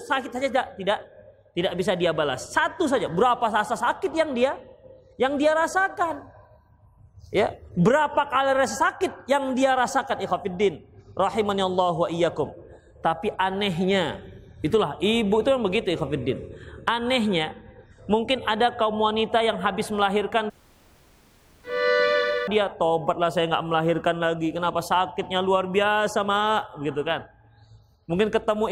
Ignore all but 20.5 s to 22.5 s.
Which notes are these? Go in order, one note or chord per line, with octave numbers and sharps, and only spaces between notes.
B4 D5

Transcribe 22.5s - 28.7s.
dia tobatlah saya nggak melahirkan lagi. Kenapa sakitnya luar biasa, Mak? Begitu kan. Mungkin ketemu